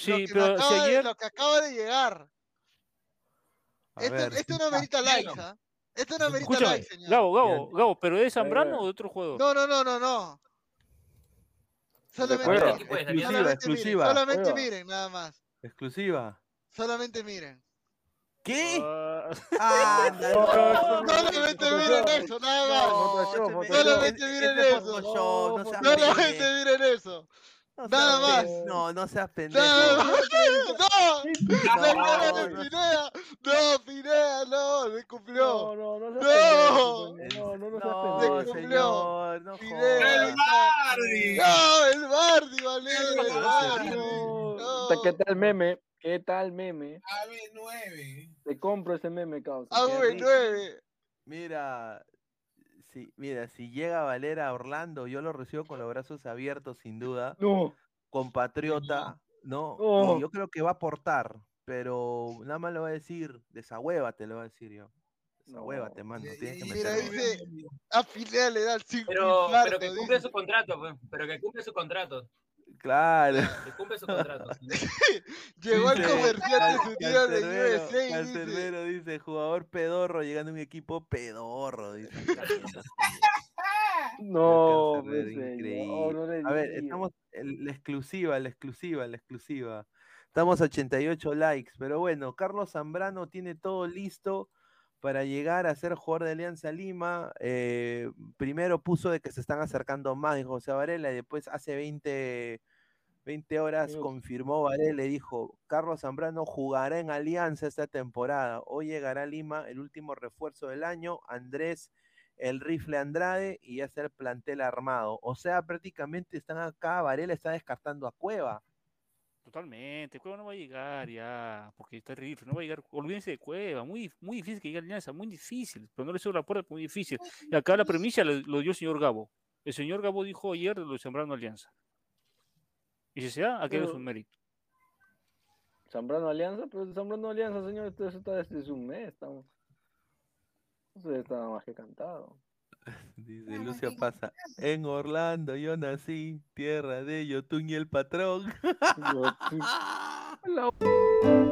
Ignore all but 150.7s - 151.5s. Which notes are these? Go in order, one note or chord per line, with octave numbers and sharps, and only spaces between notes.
A4 B4
A2 C4 D4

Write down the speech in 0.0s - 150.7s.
sí, pero si de- ayer. lo que acaba de llegar. Esto, ver, esto no merita likes, ¿ah? Esto no merita Escúchame, likes, señor. Gabo, Gabo, Gabo, ¿pero es Zambrano o de otro jugador? No, no, no, no, no. Solamente, puedes, exclusiva, solamente miren, exclusiva, solamente Oiga. miren, nada más. exclusiva. Solamente miren. ¿Qué? Ah, Anda, no, no, Solamente miren eso, nada más. Solamente miren eso. Solamente miren eso. No Nada seas más. pendejo. No, no seas pendejo. Nada más. ¡No! La cara no, de. Pineda. No, Pineda, no, se cumplió. No, no, no No. seas pendejo, no, no, no seas No, pendejo. Se cumplió. señor, no Pineda. ¡El Bardi! No, el Bardi, Valero, el No, Bardi. No. No. ¿Qué tal meme? ¿Qué tal meme? AB9. Te compro ese meme, causa. Ah, Qué güey, rico. nueve. Mira, si, mira, si llega Valera a Orlando, yo lo recibo con los brazos abiertos, sin duda. No. Compatriota, ¿no? Yo creo que va a aportar, pero nada más le voy a decir, desahuévate, le voy a decir yo. Desahuévate, mano, tienes que Mira, dice, a Pineda le da el cinco Pero, infarto, pero que cumple su contrato, pues, pero que cumple su contrato. Claro. Que cumple su contrato. Llegó el Dice, comerciante su tío de Cancerbero, USA y dice, Cancerbero dice, jugador pedorro, llegando a un equipo pedorro. Dice. No, Cancerbero, pues, señor, increíble. no le A ver, estamos en la exclusiva, la exclusiva, la exclusiva. Estamos a 88 likes, pero bueno, Carlos Zambrano tiene todo listo para llegar a ser jugador de Alianza Lima. Eh, primero puso de que se están acercando más, dijo José Varela, y después hace 20, 20 horas confirmó Varela y dijo, Carlos Zambrano jugará en Alianza esta temporada. Hoy llegará a Lima el último refuerzo del año, Andrés el rifle Andrade y ya está el plantel armado. O sea, prácticamente están acá, Varela está descartando a Cueva. Totalmente, Cueva no va a llegar ya, porque está terrible, no va a llegar, olvídense de Cueva, muy, muy difícil que llegue a Alianza, muy difícil, pero no le cierro la puerta, muy difícil. Y acá la premisa lo, lo dio el señor Gabo. El señor Gabo dijo ayer de lo de Zambrano Alianza. Y si se da, aquel es un mérito. Zambrano Alianza, pero Zambrano Alianza, señor, esto eso está desde un mes, estamos. Eso está más que cantado. Dice Lucio Pasa, en Orlando yo nací, tierra de Yotun y el patrón. La